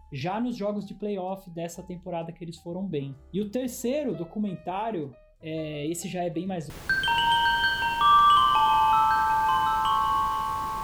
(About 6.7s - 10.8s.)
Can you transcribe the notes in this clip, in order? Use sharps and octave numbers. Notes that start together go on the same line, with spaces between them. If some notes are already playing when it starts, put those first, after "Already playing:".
G6
A#5 G7
F#7
A#5 G7
G6
G6
A#5
D6
D6
F#7
C6 G7
A5
A5
E6
G6
A5
C6
E6
C#6 F#7